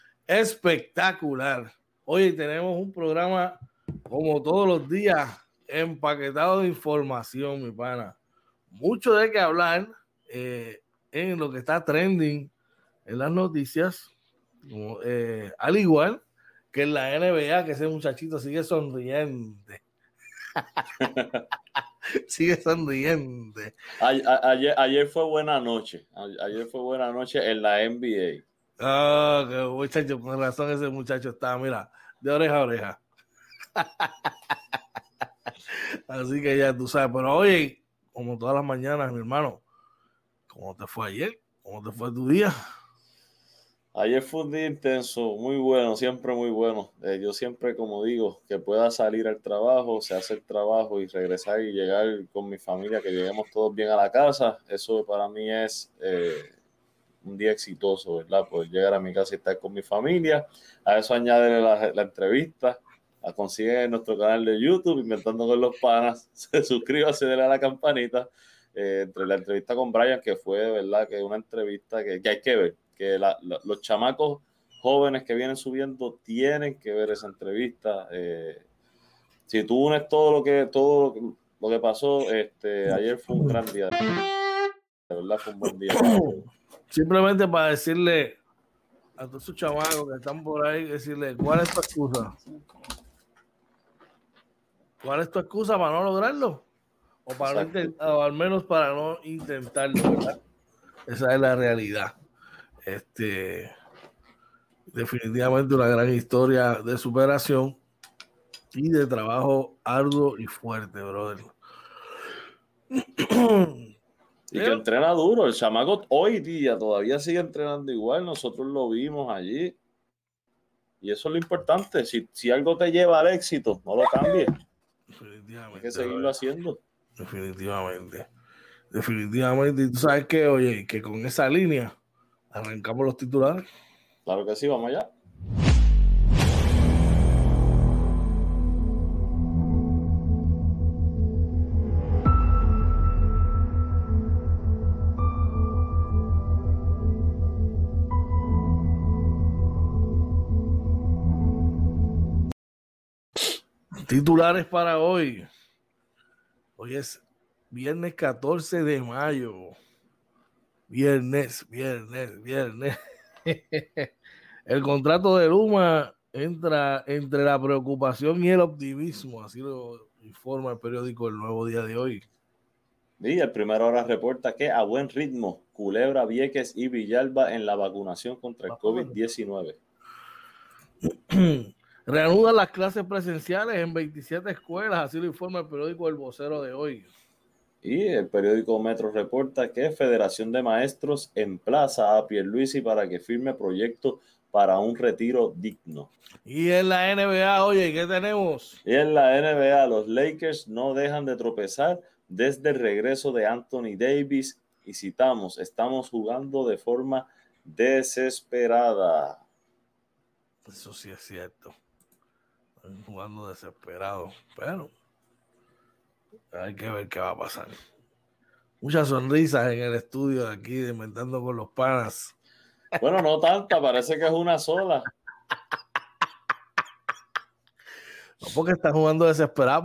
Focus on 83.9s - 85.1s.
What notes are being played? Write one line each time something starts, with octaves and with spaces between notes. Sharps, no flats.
F4
A3
F3
G4